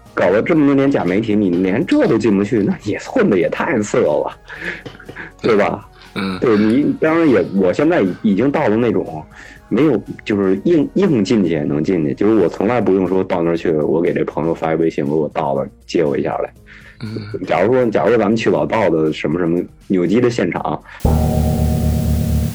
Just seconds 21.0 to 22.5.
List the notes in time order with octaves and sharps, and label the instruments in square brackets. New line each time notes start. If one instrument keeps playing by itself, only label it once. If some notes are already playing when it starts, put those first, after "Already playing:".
[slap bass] D1 D#2 B2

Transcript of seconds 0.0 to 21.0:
搞了这么多年假媒体，你连这都进不去，那也混的也太次了，对吧？嗯对你当然也，我现在已经到了那种没有就是硬硬进去也能进去，就是我从来不用说到那儿去，我给这朋友发一微信，我说我到了接我一下来。嗯假如说假如说咱们去老道的什么什么扭机的现场，